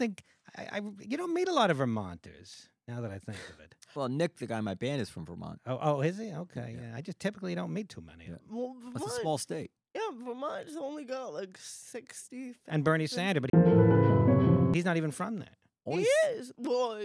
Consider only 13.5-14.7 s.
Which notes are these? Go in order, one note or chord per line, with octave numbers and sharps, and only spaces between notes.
F3 A#4
A4
A2
B4
C#3 B4
F#2
C3 C#5
F3